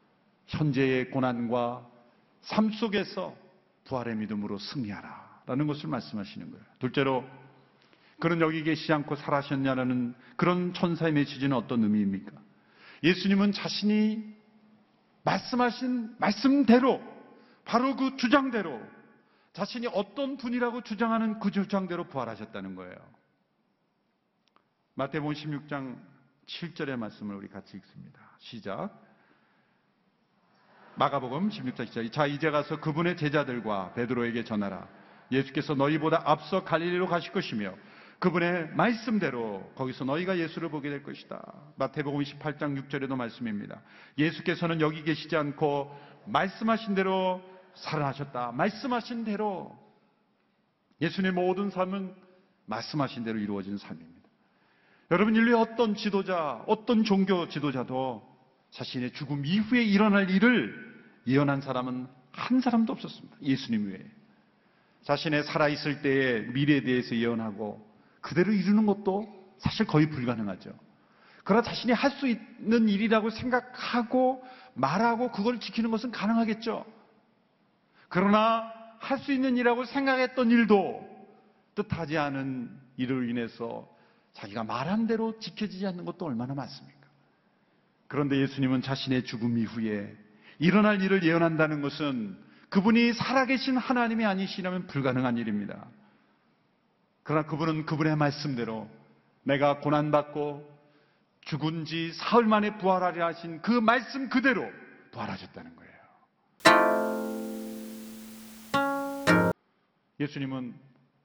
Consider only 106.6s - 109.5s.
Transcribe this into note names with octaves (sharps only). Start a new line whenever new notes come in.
A3 C4 E4 F4 G4 D#5
C#4
F2 G#2 A#4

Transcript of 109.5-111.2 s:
예수님은